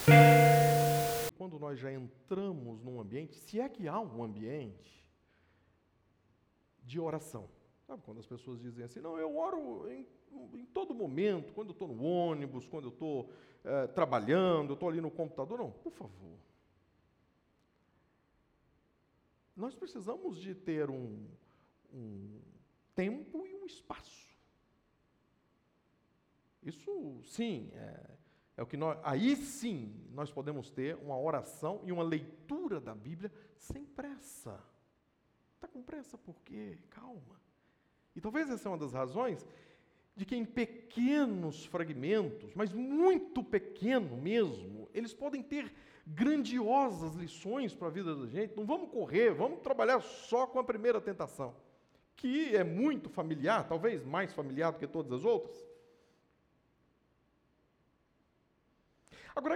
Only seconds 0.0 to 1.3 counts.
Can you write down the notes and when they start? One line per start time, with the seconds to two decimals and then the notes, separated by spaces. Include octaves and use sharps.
0.08 D3 A#4 B4 F5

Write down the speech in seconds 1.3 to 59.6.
quando nós já entramos num ambiente, se é que há um ambiente de oração. Sabe quando as pessoas dizem assim, não, eu oro em, em todo momento, quando eu estou no ônibus, quando eu estou é, trabalhando, eu estou ali no computador. Não, por favor. Nós precisamos de ter um, um tempo e um espaço. Isso, sim, é, é o que nós. Aí sim nós podemos ter uma oração e uma leitura da Bíblia sem pressa. Está com pressa por quê? Calma. E talvez essa é uma das razões de que em pequenos fragmentos, mas muito pequeno mesmo, eles podem ter grandiosas lições para a vida da gente. Não vamos correr, vamos trabalhar só com a primeira tentação, que é muito familiar, talvez mais familiar do que todas as outras. Agora